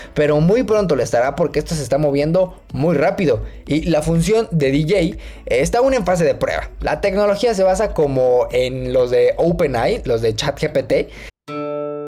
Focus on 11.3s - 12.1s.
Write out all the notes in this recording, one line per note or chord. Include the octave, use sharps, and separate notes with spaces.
D3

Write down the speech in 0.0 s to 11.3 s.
pero muy pronto lo estará porque esto se está moviendo muy rápido y la función de DJ está aún en fase de prueba. La tecnología se basa como en los de OpenAI, los de ChatGPT,